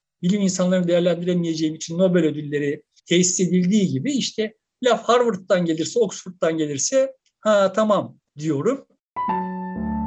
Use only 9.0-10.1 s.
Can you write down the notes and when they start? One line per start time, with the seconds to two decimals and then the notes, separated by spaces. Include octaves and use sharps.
9.16 B5
9.28 F#3 A5
9.75 D2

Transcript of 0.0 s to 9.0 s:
bilim insanlarını değerlendiremeyeceğim için Nobel ödülleri tesis edildiği gibi işte laf Harvard'dan gelirse, Oxford'dan gelirse ha tamam diyorum.